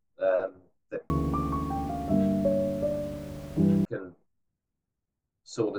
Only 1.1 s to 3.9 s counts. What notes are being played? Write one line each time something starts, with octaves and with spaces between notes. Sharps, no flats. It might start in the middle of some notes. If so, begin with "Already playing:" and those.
Already playing: D2 C#3 E3 A#3 C#6
D6
C#6
G5
F5
G2 D3 G3 A#3 E5
C#5
D5
G2 E3 G3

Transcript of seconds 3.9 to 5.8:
can sort